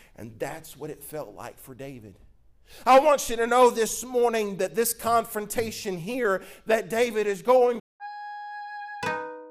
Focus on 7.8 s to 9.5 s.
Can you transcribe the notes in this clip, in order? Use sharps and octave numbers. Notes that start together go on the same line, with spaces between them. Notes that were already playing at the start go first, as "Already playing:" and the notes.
G#5
D#4 B4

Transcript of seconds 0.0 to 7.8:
And that's what it felt like for David. I want you to know this morning that this confrontation here that David is going